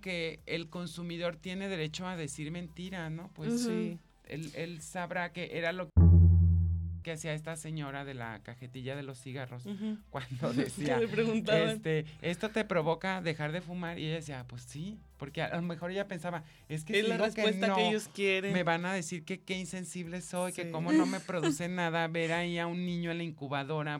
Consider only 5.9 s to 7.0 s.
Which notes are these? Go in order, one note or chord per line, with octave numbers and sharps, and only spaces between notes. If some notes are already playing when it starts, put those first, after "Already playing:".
F2 E3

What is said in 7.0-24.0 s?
que hacía esta señora de la cajetilla de los cigarros cuando decía, este, esto te provoca dejar de fumar y ella decía, pues sí, porque a lo mejor ella pensaba, es que Es si la respuesta que no, ellos quieren. Me van a decir que qué insensible soy, que Sí. como no me produce nada ver ahí a un niño en la incubadora